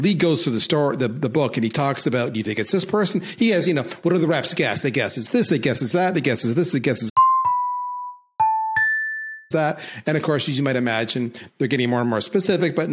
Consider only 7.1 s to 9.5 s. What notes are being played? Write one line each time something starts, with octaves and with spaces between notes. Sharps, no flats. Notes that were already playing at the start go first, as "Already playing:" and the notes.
C6
B5
A5
A6